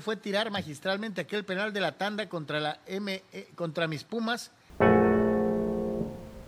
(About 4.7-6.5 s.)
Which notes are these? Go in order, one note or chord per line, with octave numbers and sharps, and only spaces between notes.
A#1 F#2 A3 F#4 F#5 G#5